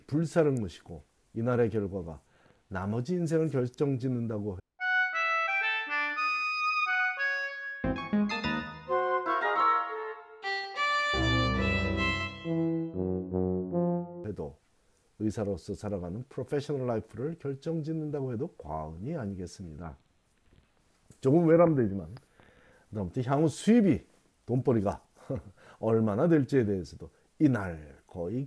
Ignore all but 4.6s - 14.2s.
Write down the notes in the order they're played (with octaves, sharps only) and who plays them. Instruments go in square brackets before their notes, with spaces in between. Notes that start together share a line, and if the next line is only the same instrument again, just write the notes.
[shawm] F#5
E5
G5
A4
D4
D#6
F#5
C#5
[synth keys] G#1 E2 C4 C5
G#5 C#6
G#3
A#3 A5 D#6 C7
D#2 B4 A#5 D#6 A6
[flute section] F#4 C5 C6
[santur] E4 F5 [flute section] A#4 C#6 G6
[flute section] G#4 D#5 [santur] F5 A#5
[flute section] A#4 E6 [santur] C#5 C6 C#6
[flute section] A4
[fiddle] G4
D5 D6
[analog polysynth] C2 [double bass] A#2
[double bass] F#2 [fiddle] B4 E5
[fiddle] E5 C6
[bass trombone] E3
F#2
F#2
F3